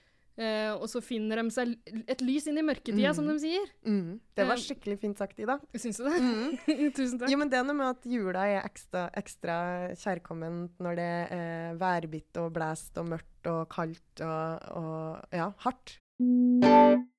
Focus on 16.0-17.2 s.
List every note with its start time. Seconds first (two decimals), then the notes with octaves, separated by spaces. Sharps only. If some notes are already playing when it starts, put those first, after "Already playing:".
16.20 B3
16.62 G3 D4 A4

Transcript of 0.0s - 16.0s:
Eh, og så finner de seg et lys inn i mørketida, som de sier. Mm. Det var Eh, skikkelig fint sagt, Ida. Syns du det? Tusen takk. Jo, men det er noe med at jula er ekstra, ekstra kjærkomment når det er værbitt og blæst og mørkt og kaldt og, og ja, hardt.